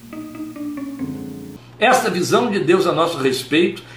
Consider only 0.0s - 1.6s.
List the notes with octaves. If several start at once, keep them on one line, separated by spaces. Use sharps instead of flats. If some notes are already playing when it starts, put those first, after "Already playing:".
Already playing: B1 A#2 G3
D#4
D#4
D4
C#4
F#2 D3 F3 G#3 C4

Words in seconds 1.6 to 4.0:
esta visão de Deus a nosso respeito.